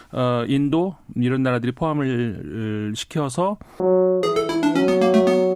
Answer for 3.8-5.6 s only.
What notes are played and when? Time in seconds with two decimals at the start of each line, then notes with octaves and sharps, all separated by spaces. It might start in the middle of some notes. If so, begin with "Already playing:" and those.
Already playing: F#3
4.23 E3 G#4
4.36 A4
4.49 E4
4.63 D4
4.75 F#3 C#4
4.88 B3
5.01 A#3
5.14 A3
5.27 B3